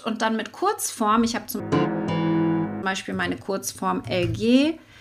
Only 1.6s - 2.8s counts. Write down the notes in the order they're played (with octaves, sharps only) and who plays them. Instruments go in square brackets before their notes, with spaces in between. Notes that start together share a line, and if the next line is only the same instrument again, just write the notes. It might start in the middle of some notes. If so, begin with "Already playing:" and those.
Already playing: [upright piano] G#1 G#2 E3
[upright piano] G#1 G#2 E3 [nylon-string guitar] D3 F3
[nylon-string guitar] E3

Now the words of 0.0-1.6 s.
und dann mit Kurzform, ich habe zum